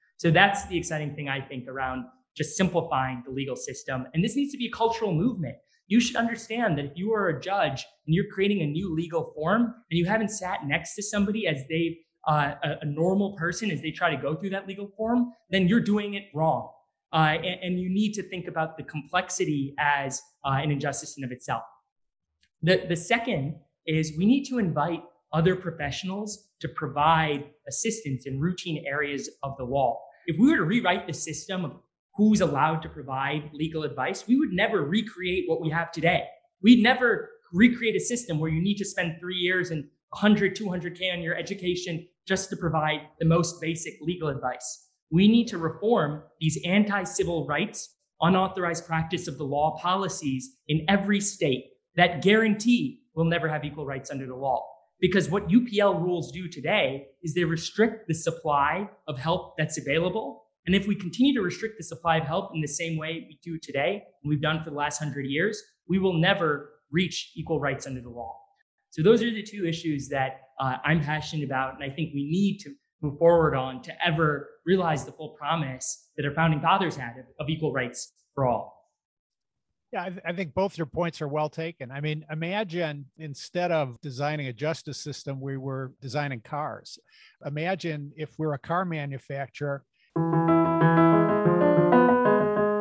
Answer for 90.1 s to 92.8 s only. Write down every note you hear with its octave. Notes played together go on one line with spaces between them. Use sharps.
E3
E3
E4
E4
E3
E4
G#3
G#3
F3
D4
F3
B3
B3
G#3
G#3
G#3